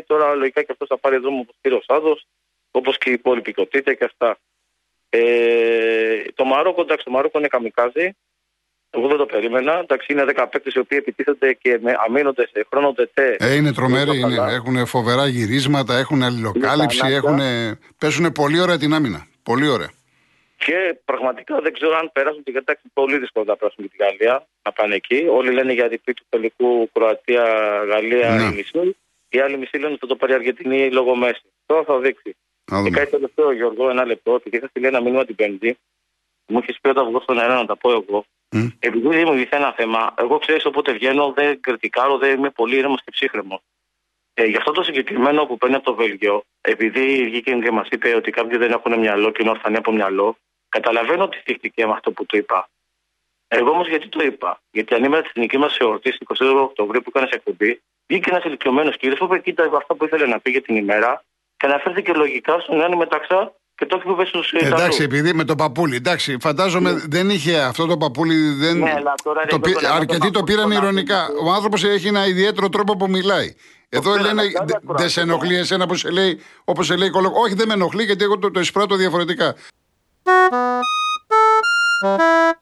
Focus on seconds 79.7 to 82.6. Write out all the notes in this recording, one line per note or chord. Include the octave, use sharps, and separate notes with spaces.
F#4
B3
D#6
A4
F6
G3
E4